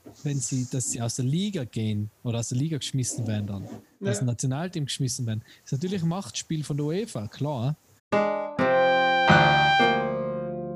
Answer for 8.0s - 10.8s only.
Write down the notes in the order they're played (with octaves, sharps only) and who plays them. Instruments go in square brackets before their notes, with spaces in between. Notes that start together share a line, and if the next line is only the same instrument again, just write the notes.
[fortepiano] G#3 [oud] D4
[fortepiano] C3 [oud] F3 C4 [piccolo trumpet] G5
[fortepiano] A1 D2 F#6
[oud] D2 F3 G3 [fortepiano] A#3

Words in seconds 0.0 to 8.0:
wenn sie, dass sie aus der Liga gehen oder aus der Liga geschmissen werden dann, ja. aus dem Nationalteam geschmissen werden, ist natürlich ein Machtspiel von der UEFA, klar,